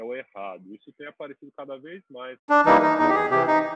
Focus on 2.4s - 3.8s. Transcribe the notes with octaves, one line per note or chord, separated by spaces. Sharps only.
D4
E3 G3 A#3 D#4
D#4
E2 D#4
G4
G#4
C3 E3 G4
D#4